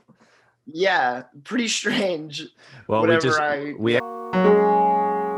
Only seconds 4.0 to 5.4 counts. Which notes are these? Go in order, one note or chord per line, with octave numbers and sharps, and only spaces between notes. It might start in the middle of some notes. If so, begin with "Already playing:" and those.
Already playing: A#3 F#4
F#3
G#3 C#4 G#4 C#5